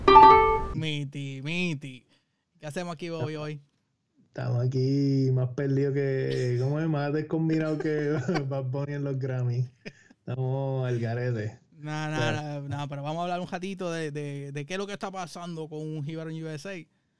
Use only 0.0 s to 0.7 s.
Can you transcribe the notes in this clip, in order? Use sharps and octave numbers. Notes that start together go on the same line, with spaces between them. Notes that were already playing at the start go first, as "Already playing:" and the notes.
G4
A5
G4
A4